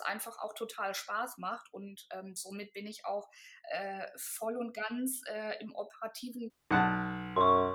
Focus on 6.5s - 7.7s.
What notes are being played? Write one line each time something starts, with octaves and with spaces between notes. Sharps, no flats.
B1 F#5 A5
F#2 C6 C#6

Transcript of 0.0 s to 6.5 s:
einfach auch total Spaß macht und ähm, somit bin ich auch äh, voll und ganz äh, im operativen